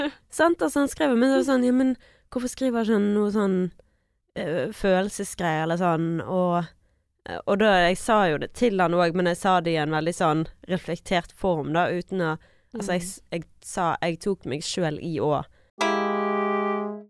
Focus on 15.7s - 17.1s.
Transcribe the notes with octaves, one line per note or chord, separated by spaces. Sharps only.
G#3 A#3 E4 G4